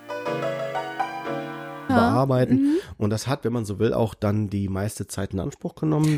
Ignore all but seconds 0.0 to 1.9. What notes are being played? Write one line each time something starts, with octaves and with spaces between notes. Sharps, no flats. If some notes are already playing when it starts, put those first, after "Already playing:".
Already playing: A#2 D4
B4 D5
C#3 E3 A#3 B4 D5
C#5 E5
C#5 E5
F#5 A#5
G5 B5
D3 A#3 C#4 E4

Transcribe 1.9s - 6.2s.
Mhm. überarbeiten. Und das hat, wenn man so will, auch dann die meiste Zeit in Anspruch genommen